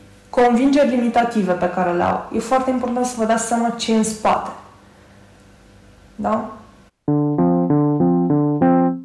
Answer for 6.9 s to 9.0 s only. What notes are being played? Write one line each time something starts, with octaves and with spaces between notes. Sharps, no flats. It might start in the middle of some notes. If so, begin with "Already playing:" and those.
D3
F3 C4
D3
F3 C4
D3
F3 C4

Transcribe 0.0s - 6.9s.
convingeri limitative pe care le au. E foarte important să vă dați seama ce e în spate. Da?